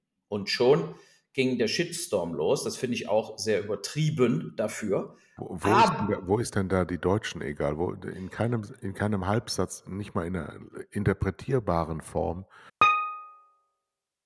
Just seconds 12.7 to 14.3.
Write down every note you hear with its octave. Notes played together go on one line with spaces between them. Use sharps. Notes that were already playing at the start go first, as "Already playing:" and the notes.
D#6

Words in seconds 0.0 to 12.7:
Und schon ging der Shitstorm los. Das finde ich auch sehr übertrieben dafür. Wo, wo, Ah. ist denn da, wo ist denn da die Deutschen egal? Wo, in, keinem, in keinem Halbsatz, nicht mal in einer interpretierbaren Form,